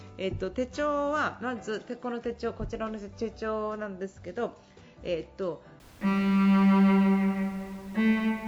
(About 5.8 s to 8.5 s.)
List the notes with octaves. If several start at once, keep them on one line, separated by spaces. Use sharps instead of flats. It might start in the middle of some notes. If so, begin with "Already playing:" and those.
G3
A3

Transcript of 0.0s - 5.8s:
えっ、と手帳はまずこの手帳こちらの手帳なんですけど、えっ、と